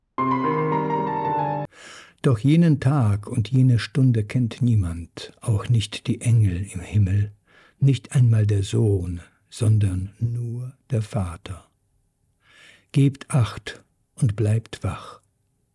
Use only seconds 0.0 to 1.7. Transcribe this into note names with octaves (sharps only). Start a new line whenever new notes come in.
C3 C6
B5
D#3 C6
C6
G3 A#5
A#5
G3
A5
D3 A5
G#5